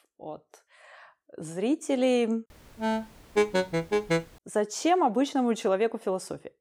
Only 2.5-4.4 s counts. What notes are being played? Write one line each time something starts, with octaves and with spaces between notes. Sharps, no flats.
A3
G#3
F#3
E3
G#3
E3